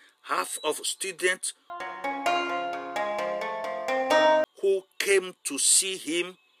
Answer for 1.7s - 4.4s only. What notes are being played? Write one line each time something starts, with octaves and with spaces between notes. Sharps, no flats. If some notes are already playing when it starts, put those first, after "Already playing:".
Already playing: F4
F#3
C#4
C#3 F4
F3
C#3
G#3
F3
A3
F3
C4
C3 D#4